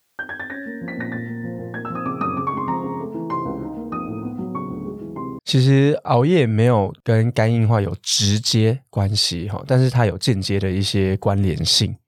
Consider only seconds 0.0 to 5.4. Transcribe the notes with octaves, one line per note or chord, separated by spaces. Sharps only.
G6
G#6
A6
C#4 A#6
A#3
F3
B6
A#2 A#6
A#2 A6
A#3
F3
A#2
A#3 G#6
E6
F3
D#6
C#3 D6
F#2 D#6
C#3 D6
C#6
G#3 C6
F3 A#5
C#3
A3
E3
C3 C6
C#2
D#4
A#3
F3 D#6
A2
B3
F#3
C#3 C#6
D2
G#3
E3
C3 C6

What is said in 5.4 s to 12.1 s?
其实熬夜没有跟肝硬化有直接关系哈，但是它有间接的一些关联性。